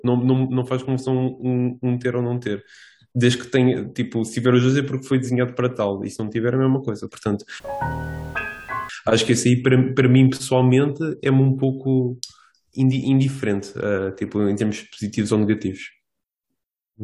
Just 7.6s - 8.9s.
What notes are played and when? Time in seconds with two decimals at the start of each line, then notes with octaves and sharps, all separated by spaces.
7.64 C#5 G#5
7.81 D#1 A#5 F#6
8.35 D#6 G6 G#6 D#7 E7
8.69 C6 C#6 F#6 G#6 B6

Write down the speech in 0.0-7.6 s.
Não, não, não faz confusão um, um ter ou não ter. Desde que tenha, tipo, se tiver os dois é porque foi desenhado para tal, e se não tiver é a mesma coisa. Portanto,